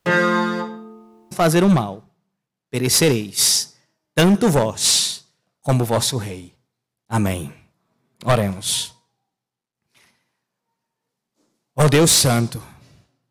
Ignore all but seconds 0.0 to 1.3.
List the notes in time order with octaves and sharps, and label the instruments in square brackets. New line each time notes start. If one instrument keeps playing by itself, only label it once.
[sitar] F3 [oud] A3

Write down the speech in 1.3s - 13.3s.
fazer o mal, perecereis, tanto vós como vosso rei. Amém. Oremos. Ó oh Deus Santo,